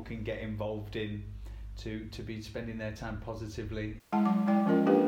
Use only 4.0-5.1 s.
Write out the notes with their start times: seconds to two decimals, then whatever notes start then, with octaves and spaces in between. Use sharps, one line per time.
4.13 G#3 E4 F#5 A5
4.25 F#3 D6
4.47 G#3 E4 D5 G5
4.66 F3 C#4 F4 A#4 D#5
4.86 A#3 D4 G4 B4 D#5 G5